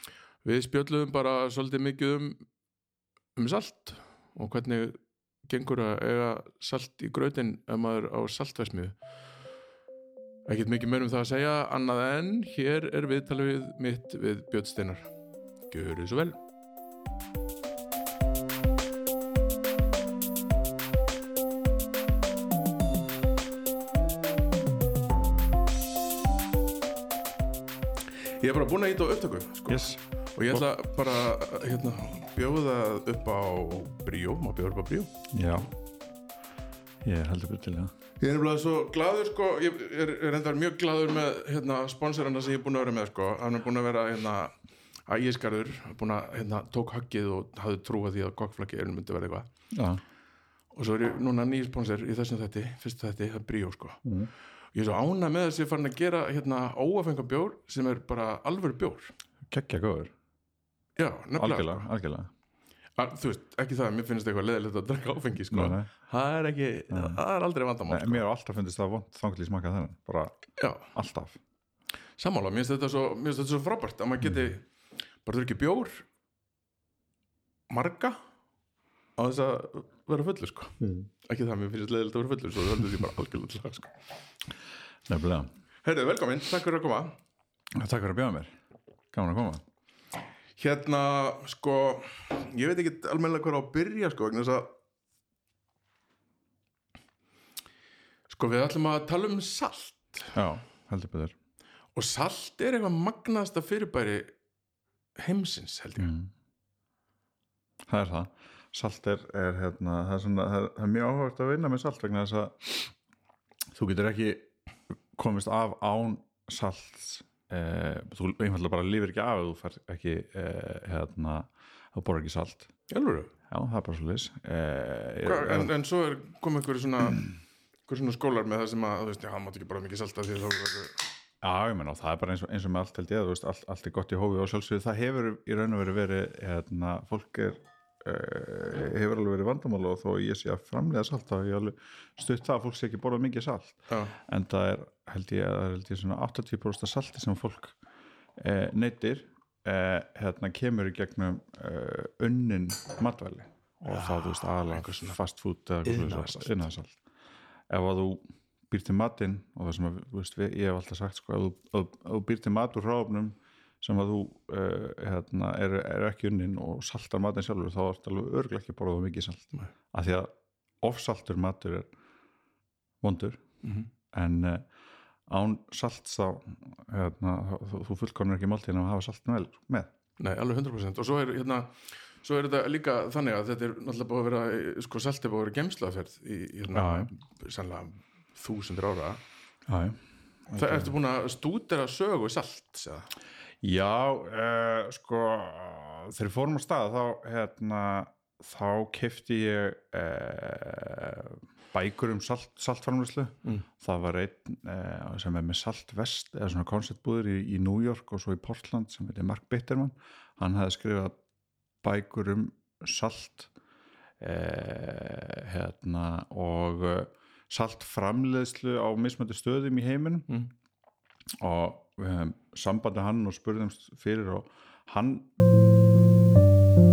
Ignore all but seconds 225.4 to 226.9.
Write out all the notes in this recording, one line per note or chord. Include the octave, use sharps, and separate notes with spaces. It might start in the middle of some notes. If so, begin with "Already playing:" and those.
Already playing: A2 F3 C5
A2
F3
G2 D5
F3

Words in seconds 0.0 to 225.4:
Við spjöldluðum bara svolítið mikið um, um salt og hvernig gengur að eiga salt í gröðin ef maður á saltversmiðu. Ekkert mikið meir um það að segja, annað en hér er viðtalið mitt við Björn Steinar. Gjör þið svo vel. Ég er bara búin að íta á upptöku sko. Yes. og ég ætla bara hérna, bjóða upp á bríó, maður bjóður upp á bríó. Já. Ég heldur það. Ég er nefnilega svo gladur sko, ég er, er endar mjög gladur með hérna, sponsorana sem ég er búin að vera með sko, hann er búin að vera hérna, ægiskarður, búin að hérna, tók haggið og hafði trúið því að kokkflakki er myndi verða eitthvað Já. og svo er ég núna nýjum sponsor í þessum þetti, fyrst þetti, það er Bríó sko mm. ég er svo ánað með þess að ég farin að gera hérna óafenga bjór sem er bara alvöru bjór Kekkja góður. Já, nefnilega Algjörlega, algjörlega. Að, þú veist, ekki það að mér finnst eitthvað leðilegt að drekka áfengi sko. Nei, nei. það er ekki, það er aldrei vandamál Nei, sko. mér har alltaf fundist það vond þangli smakað þennan. Bara Já, alltaf. sammála, mér finnst þetta svo, finnst svo frábært að maður geti bara drukkið bjór marga á þess að vera fullur sko. ekki það, mér finnst leðilegt að vera fullur svo það heldur því bara algjörlega það sko. Nefnilega. Heyrðu, velkomin, takk fyrir að koma Takk fyrir að bjóða mér. Gaman að koma. Hérna, sko ég veit ekki almennilega hvað er á að byrja sko, vegna þess að sko, við ætlum að tala um salt Já, heldur betur. og salt er eitthvað magnasta fyrirbæri heimsins held ég Það er það. Salt er, er hérna, það er, svona, það er, það er mjög áhugavert að vinna með salt vegna þess að þú getur ekki komist af án salts eh, þú einfallega bara lífir ekki af þú fær ekki eh, hérna, þú borður ekki salt. Jálfur, Já, það er bara svo leys eh, Hva, en, en svo er komið einhverju svona svona skólar með það sem að þú veist, já, hann mátt ekki bara mikið salta því þá er það Já, ég menna, og það er bara eins og, eins og með allt held ég, þú veist, allt, allt er gott í hófi og sjálfsögðu, það hefur í raun og verið verið hérna, fólk er uh, hefur alveg verið vandamál og þó ég sé að framlega salt, þá hef ég alveg stutt það að fólk sé ekki borðað mikið salt. Já. en það er, held ég, er held ég svona 80% salti sem fólk uh, neytir uh, hérna kemur í gegnum uh, unnin matvæli. Og þá, þú veist, aðalega fast food eða iðnaðarsalt. ef að þú býr til matinn og það sem að, veist, ég hef alltaf sagt sko, ef þú, ef, ef þú býr til mat úr hráfnum sem að þú uh, hérna, er, er ekki unnin og saltar matinn sjálfur þá er þetta alveg örglega ekki að borða mikið salt. Nei. af því að ofsaltur matur er vondur en uh, án salt þá hérna, þú, fullkonur ekki máltíðin að hafa salt með, nei, alveg 100% og svo er hérna svo er þetta líka þannig að þetta er náttúrulega búið að vera sko saltið búið að vera gemslaferð í, hérna, sannlega þúsundir ára. Já. það ertu búin að stúdera sögu salt segja. Já, uh, sko þegar fórum á stað þá hérna, þá kefti ég uh, bækur um salt, saltfarmlislu mm. það var einn uh, sem er með saltvest eða svona konceptbúður í, í New York og svo í Portland sem heitir Mark Bitterman hann hefði skrifað bækur um salt hérna og saltframleðslu á mismöndu stöðum í heiminum mm. og við hefum sambandi hann og spurðum fyrir og hann